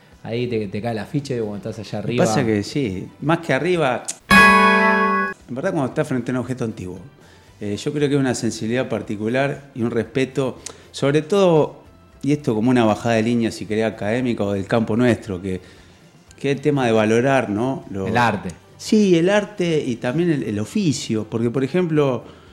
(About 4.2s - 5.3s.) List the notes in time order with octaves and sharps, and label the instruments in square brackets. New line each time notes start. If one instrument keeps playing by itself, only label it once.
[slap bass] G3 [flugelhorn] A3 [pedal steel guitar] B4 C#5 [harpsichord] G#5